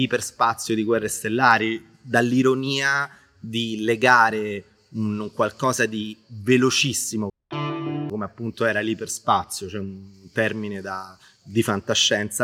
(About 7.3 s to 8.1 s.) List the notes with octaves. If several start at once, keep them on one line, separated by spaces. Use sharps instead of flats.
D3 E4
E4
D3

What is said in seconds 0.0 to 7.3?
iperspazio, di guerre stellari, dall'ironia di legare un, qualcosa di velocissimo